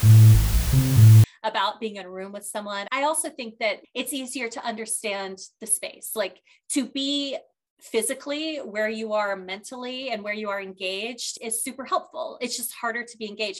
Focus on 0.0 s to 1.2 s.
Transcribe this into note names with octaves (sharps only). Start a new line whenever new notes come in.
A2
G#1
A#1
C3
A2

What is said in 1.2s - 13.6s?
about being in a room with someone. I also think that it's easier to understand the space, like to be physically where you are mentally and where you are engaged is super helpful. It's just harder to be engaged.